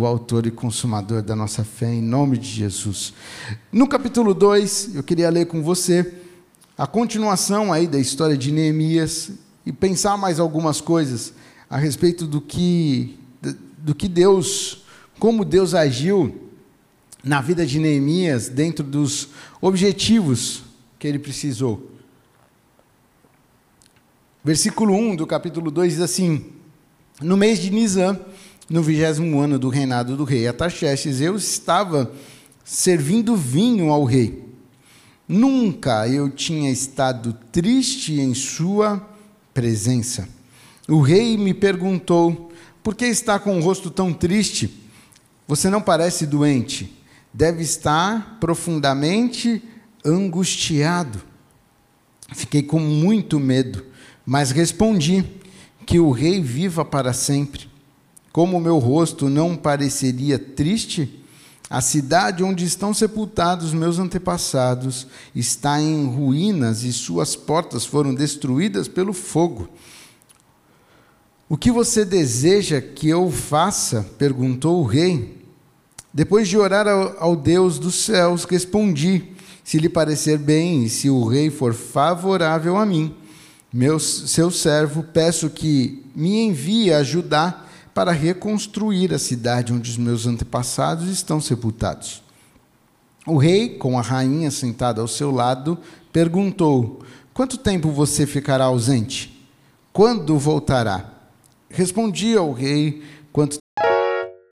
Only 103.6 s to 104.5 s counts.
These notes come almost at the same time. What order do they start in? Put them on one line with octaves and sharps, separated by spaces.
G#5 E5 A#4 C#5 F#4